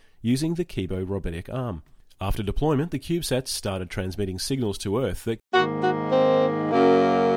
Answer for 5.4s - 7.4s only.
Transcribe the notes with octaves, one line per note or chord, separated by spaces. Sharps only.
G#2 D#3 A#3 F#4
F#4
C4
F#2 C#3 F#3 A#3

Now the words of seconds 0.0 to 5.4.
using the Kibo robotic arm. After deployment, the CubeSats started transmitting signals to Earth that